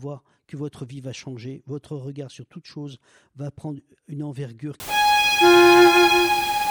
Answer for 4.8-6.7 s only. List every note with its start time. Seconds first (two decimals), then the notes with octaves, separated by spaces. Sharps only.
4.91 G#5
5.41 F4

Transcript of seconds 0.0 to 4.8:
voir que votre vie va changer, votre regard sur toute chose va prendre une envergure